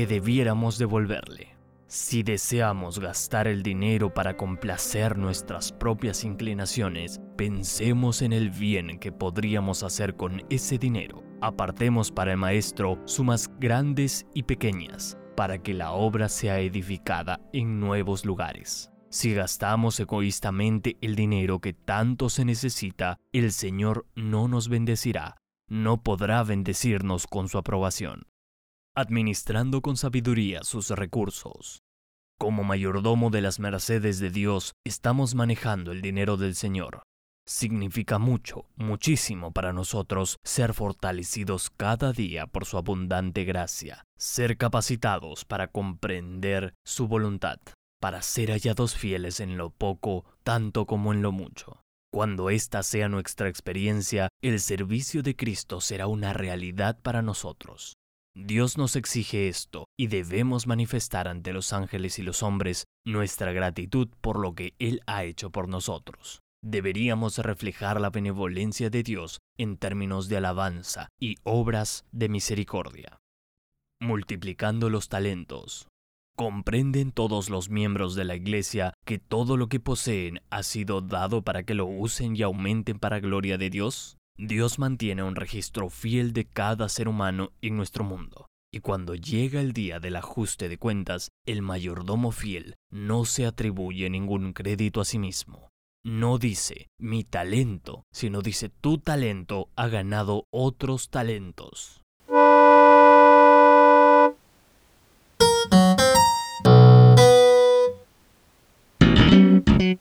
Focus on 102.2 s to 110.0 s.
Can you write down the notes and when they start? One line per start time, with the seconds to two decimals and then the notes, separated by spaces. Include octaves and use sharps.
102.31 D4 B4
105.41 A#4
105.72 F#3
105.98 C4
106.15 A#5
106.65 B1
107.17 B3
109.01 A1 B2
109.18 D#1 C#2 A2 D#3
109.31 F#3 G3 B3 C#4
109.67 F1 C#2
109.79 F#3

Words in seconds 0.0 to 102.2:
debiéramos devolverle. Si deseamos gastar el dinero para complacer nuestras propias inclinaciones, pensemos en el bien que podríamos hacer con ese dinero. Apartemos para el Maestro sumas grandes y pequeñas, para que la obra sea edificada en nuevos lugares. Si gastamos egoístamente el dinero que tanto se necesita, el Señor no nos bendecirá, no podrá bendecirnos con su aprobación. Administrando con sabiduría sus recursos. Como mayordomo de las mercedes de Dios, estamos manejando el dinero del Señor. Significa mucho, muchísimo para nosotros ser fortalecidos cada día por su abundante gracia, ser capacitados para comprender su voluntad, para ser hallados fieles en lo poco tanto como en lo mucho. Cuando esta sea nuestra experiencia, el servicio de Cristo será una realidad para nosotros. Dios nos exige esto y debemos manifestar ante los ángeles y los hombres nuestra gratitud por lo que Él ha hecho por nosotros. Deberíamos reflejar la benevolencia de Dios en términos de alabanza y obras de misericordia. Multiplicando los talentos. ¿Comprenden todos los miembros de la Iglesia que todo lo que poseen ha sido dado para que lo usen y aumenten para gloria de Dios? Dios mantiene un registro fiel de cada ser humano en nuestro mundo. Y cuando llega el día del ajuste de cuentas, el mayordomo fiel no se atribuye ningún crédito a sí mismo no dice mi talento, sino dice tu talento ha ganado otros talentos.